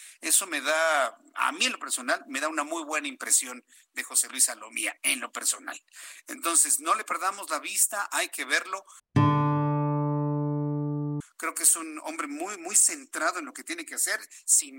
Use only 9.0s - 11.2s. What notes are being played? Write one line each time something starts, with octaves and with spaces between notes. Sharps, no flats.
D3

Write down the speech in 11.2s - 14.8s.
creo que es un hombre muy, muy centrado en lo que tiene que hacer, sin